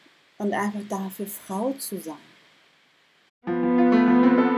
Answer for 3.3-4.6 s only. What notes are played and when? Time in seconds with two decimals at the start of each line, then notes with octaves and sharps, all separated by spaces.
3.47 F3 B3
3.63 F3
3.78 F4
3.92 A3
4.07 F3
4.23 C4
4.38 A4